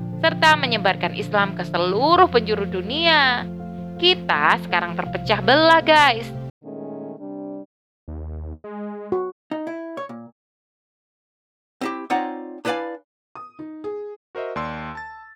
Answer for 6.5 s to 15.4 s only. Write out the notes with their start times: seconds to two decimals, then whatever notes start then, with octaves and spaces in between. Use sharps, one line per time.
6.62 A#2 D#3 G#3 A3 C#4
7.19 C3 G3 D4
8.08 D#2
8.64 G#3
9.12 F#4
9.51 D#4
9.67 E4
9.97 C#5
10.09 A#2
11.81 C4 E4 G4
12.10 C4 D#4 F4 C#5 D5 F#5
12.65 D4 E4 B4 D5 F5 G#5
13.35 D#6
13.59 D#4
13.84 G#4
14.35 F#4 A#4 C5 D#5 E5
14.56 D#2 D5 C6 E6
14.95 A5 A6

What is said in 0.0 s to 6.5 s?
serta menyebarkan Islam ke seluruh penjuru dunia. Kita sekarang terpecah belah guys,